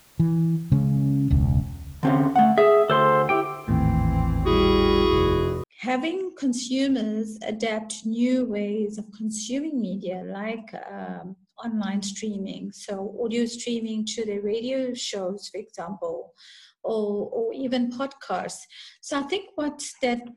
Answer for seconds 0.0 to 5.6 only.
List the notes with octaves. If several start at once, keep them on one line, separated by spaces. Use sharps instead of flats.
E3
C#3 G#3 C#4
E1 C#2
D3 C4 C#4
A3 F#5
G#4 E5
D2 A4 C5 C6
E4 G4 G5
G#1 D#2 A2 E3 C4
G3 E4 F#4 G#4
F1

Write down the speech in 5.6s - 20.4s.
having consumers adapt new ways of consuming media, like um, online streaming, so audio streaming to the radio shows, for example, or, or even podcasts. So I think what that